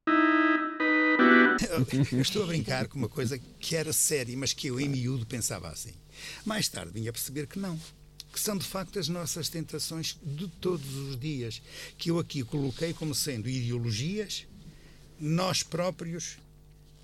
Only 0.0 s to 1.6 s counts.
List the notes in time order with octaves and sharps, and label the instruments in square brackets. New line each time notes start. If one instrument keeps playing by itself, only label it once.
[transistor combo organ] D#4 E4
D#4 B4
B3 D4 E4 F#4 G4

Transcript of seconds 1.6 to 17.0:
eu estou a brincar com uma coisa que era séria, mas que eu em miúdo pensava assim. Mais tarde vim a perceber que não que são de facto as nossas tentações de todos os dias, que eu aqui coloquei como sendo ideologias, nós próprios,